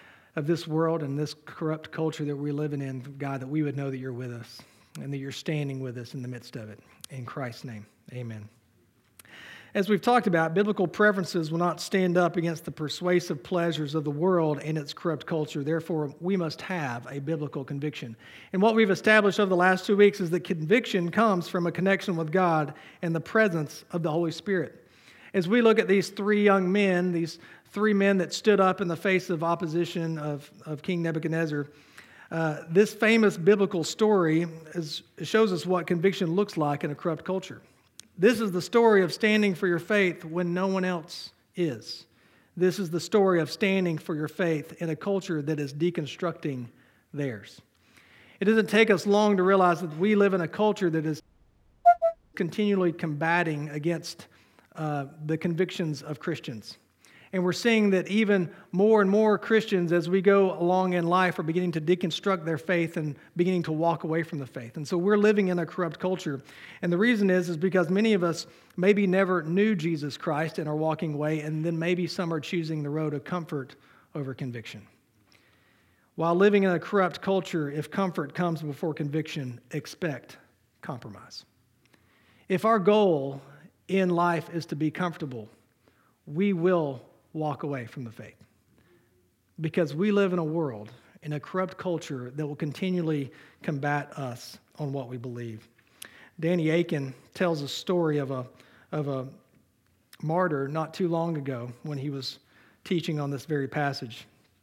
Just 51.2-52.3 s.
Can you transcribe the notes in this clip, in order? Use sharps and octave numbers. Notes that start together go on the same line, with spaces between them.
F5
E5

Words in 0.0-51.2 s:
of this world and this corrupt culture that we're living in, God, that we would know that you're with us and that you're standing with us in the midst of it. In Christ's name, amen. As we've talked about, biblical preferences will not stand up against the persuasive pleasures of the world and its corrupt culture. Therefore, we must have a biblical conviction. And what we've established over the last two weeks is that conviction comes from a connection with God and the presence of the Holy Spirit. As we look at these three young men, these three men that stood up in the face of opposition of, of King Nebuchadnezzar. Uh, this famous biblical story is, shows us what conviction looks like in a corrupt culture. This is the story of standing for your faith when no one else is. This is the story of standing for your faith in a culture that is deconstructing theirs. It doesn't take us long to realize that we live in a culture that is